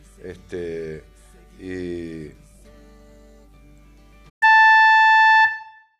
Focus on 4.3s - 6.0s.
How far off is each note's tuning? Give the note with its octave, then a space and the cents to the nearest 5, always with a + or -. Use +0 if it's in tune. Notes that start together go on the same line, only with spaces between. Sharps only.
A5 +0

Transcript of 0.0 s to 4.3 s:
Este, y,